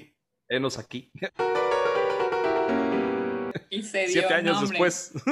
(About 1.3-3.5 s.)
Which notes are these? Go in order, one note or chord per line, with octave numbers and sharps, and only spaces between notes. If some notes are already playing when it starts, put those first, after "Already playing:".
F#4 A#4
B4 D5
A#4 C#5
A#4
G4 B4
B4
F#4 A#4
F#4 A#4
E4 G4
F#4 A#4
A#3 C#4
G3 B3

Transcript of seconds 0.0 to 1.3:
enos aquí.